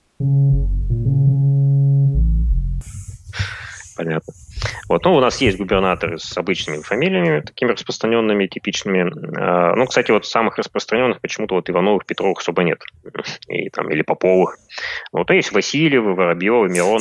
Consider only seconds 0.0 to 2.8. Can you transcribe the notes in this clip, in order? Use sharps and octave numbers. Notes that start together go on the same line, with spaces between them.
C#3
F#1
A#2
C#3
C#3
A1
F1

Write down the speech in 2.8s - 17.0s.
Понятно. Вот, ну, у нас есть губернаторы с обычными фамилиями, такими распространенными, типичными. А, ну, кстати, вот самых распространенных почему-то вот Ивановых, Петровых особо нет. И, там, или Поповых. Вот, а есть Васильевы, Воробьевы, Мироновы.